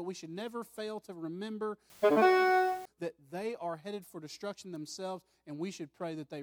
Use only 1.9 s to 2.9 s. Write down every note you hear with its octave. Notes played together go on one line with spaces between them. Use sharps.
G#3
D3
A3
F#4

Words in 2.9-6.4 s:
that they are headed for destruction themselves, and we should pray that they